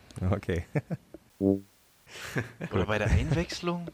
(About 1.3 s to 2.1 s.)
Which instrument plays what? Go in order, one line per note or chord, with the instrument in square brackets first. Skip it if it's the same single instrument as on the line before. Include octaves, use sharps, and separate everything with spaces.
[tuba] G2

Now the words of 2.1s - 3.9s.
Oder bei der Einwechslung?